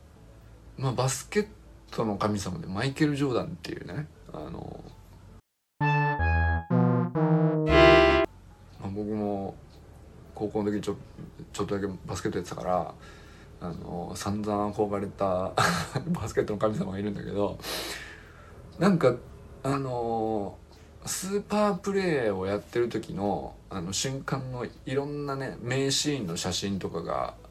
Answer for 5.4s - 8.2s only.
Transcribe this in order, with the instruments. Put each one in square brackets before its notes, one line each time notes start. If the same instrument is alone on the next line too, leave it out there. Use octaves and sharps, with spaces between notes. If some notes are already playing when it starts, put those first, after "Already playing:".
[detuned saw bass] D3 [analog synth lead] A5
[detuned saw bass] E2 [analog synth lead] G#5
[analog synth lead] B2 [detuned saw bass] F3
[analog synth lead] D#3 [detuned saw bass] E3
[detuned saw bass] C#2 [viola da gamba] E4 F4 G4